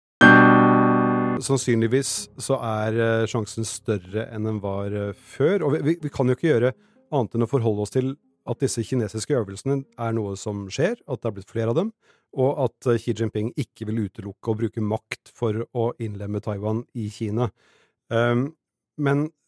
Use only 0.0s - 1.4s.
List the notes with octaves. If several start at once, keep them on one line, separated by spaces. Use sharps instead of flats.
B2 G3 D4 G6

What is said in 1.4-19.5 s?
Sannsynligvis så er eh, sjansen større enn den var eh, før. Og vi, vi kan jo ikke gjøre annet enn å forholde oss til at disse kinesiske øvelsene er noe som skjer, at det er blitt flere av dem, og at Xi Jinping ikke vil utelukke å bruke makt for å innlemme Taiwan i Kina. Um, men